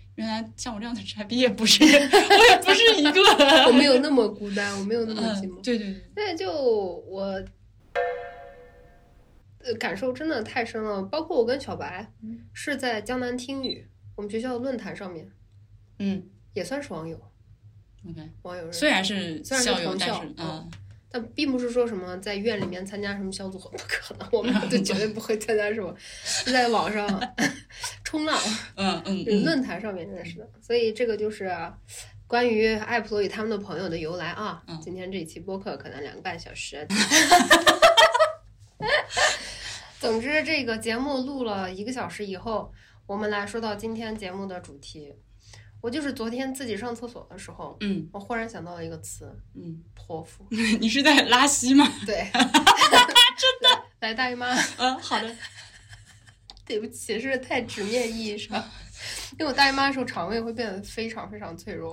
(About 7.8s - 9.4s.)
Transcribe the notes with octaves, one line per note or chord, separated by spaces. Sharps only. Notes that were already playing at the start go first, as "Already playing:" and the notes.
B4 C#5 F5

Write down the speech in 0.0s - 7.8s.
原来像我这样的傻逼也不是， 我也不是一个，我没有那么孤单，我没有那么寂寞。对 对对，那就我